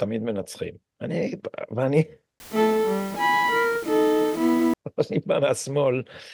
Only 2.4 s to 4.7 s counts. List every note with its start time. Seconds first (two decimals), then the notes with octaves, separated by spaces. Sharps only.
2.52 A3 A4
2.87 G3
3.18 G#5 B5
3.52 A#4
3.87 D#4 A4
4.38 B3 E4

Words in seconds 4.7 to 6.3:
אני בא מהשמאל.